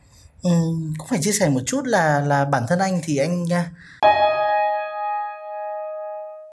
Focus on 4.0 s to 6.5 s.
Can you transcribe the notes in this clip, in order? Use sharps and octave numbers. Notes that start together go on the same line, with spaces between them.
D#5 G#5